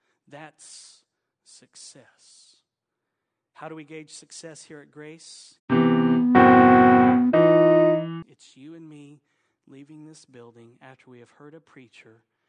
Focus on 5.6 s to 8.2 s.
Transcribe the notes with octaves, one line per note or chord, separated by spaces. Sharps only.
C3 E3 B3
F#1 A2 C4 F#4
E3 D#4 F4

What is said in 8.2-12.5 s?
It's you and me leaving this building after we have heard a preacher,